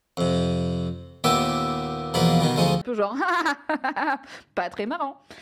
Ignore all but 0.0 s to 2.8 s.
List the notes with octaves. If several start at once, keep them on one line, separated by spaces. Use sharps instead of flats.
F2 C3
D#2 A#2 B3 G4 E5 D6
E2 B2 F3 A#3 B5
B2 D#3 G3
D2 F3 G#3 D#4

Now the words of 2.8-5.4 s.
peu genre pas très marrant.